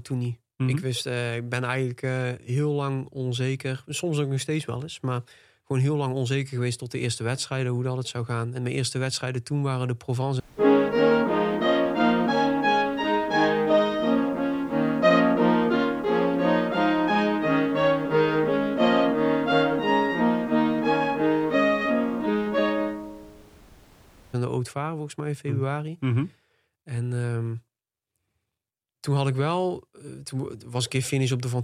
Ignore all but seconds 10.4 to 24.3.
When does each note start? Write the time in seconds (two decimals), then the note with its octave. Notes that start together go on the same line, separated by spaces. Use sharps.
10.58 D#3 G#3 C#4 G#4
10.92 D#3 A#3 C#4 A#4
11.27 F3 G#3 D#4
11.60 F3 A#3 C#4 D#5
11.95 F3 A#3 D#4 F5
12.29 D#3 C#4 G#5
12.63 G#3 C#4 G#5
12.97 G#3 D#4 A#5
13.31 D#3 G#3 D#4 G#5
13.66 G#3 D#4 D#5
14.00 F3 A#3 C#4
14.34 F3 C#4
14.68 D#3 A#3 C#4
15.02 F3 A#3 C#4 D#5
15.37 F3 A#3 D#4 A#4
15.70 D#3 A#3 C#4 F4
16.04 F3 A#3 C#4 G#4
16.39 F3 A#3 D#4 C#5
16.73 F3 G#3 D#4 F5
17.07 G#3 D#4 G#5
17.41 D#3 C#4 D#5
17.75 D#3 C#4 C#5
18.09 D#3 G#3 D#4 A#4
18.44 G#3 C#4
18.77 F3 A#3 C#4 D#5
19.12 D#3 C#4
19.46 D#3 C#4 F5
19.80 G#3 C#4 A#5
20.14 F3 A#3 D#4
20.49 D#3 A#3 D#4
20.83 D#3 A#3 C#4 G#5
21.17 D#3 G#3 D#4
21.51 G#3 C#4 D#5
21.85 F3 A#3 C#4
22.20 G#3 D#4
22.53 G#3 D#4 C#5